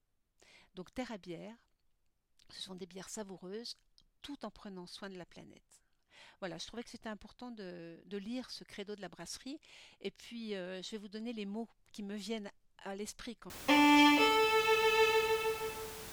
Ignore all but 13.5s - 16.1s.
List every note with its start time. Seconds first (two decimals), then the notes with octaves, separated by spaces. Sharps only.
13.68 D4
14.18 A4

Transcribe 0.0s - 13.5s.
Donc terre à bière, ce sont des bières savoureuses tout en prenant soin de la planète. Voilà, je trouvais que c'était important de, lire ce credo de la brasserie. Et puis, euh, je vais vous donner les mots qui me viennent à l'esprit quand